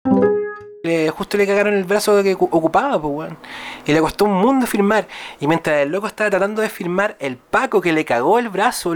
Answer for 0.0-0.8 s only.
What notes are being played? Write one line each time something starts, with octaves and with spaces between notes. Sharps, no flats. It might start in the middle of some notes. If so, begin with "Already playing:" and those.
C4
G3
B4
G#4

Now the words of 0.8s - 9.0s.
le, justo le cagaron el brazo que ocupaba, pues, Y le costó un mundo firmar. Y mientras el loco estaba tratando de firmar, el Paco que le cagó el brazo